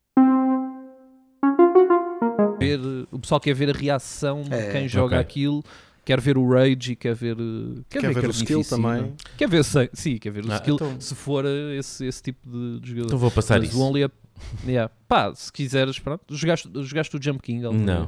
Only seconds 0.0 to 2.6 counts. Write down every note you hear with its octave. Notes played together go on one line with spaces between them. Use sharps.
C4
C#4
F4
F#4
F4
A#3
G#3